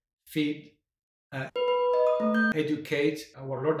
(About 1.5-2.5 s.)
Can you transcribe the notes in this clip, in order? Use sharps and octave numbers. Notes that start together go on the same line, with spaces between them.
B4
B4
D#5
D#6
A3
G6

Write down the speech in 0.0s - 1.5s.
feed, uh,